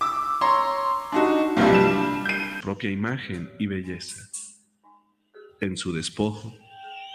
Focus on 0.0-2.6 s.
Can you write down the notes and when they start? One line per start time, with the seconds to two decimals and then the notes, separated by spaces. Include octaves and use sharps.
0.01 D6 E6
0.41 C#5 A#5 C6
1.12 D4 D#4 F#4
1.57 C2 G2 C3 F3 G3
1.72 G3 D4 E7
2.25 G6 D#7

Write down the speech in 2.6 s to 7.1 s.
propia imagen y belleza, en su despojo,